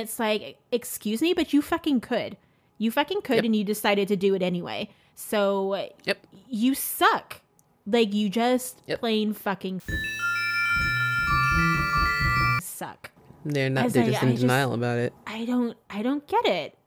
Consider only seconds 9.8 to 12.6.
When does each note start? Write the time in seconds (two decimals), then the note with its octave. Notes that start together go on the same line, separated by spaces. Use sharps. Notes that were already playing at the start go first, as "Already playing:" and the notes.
9.88 A2 A6
10.04 E7
10.19 F6
10.35 D7
10.51 D7
10.66 F6
10.76 C3
10.81 B2 A6
10.97 F6
11.12 F6
11.18 B2
11.27 C3 D6
11.43 E7
11.51 E3
11.59 B6
11.74 D3 D6
11.90 D6
11.97 D3
12.06 B6
12.21 B2 B6
12.36 B2 D7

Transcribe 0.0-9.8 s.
it's like excuse me, but you fucking could. You fucking could yep. and you decided to do it anyway. So yep. you suck. Like you just yep. plain fucking